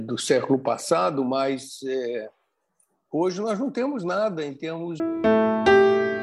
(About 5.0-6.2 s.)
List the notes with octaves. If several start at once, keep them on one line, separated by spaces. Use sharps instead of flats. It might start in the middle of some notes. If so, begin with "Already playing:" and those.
Already playing: E4
A3
G4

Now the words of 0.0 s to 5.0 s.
do século passado, mas é, hoje nós não temos nada em termos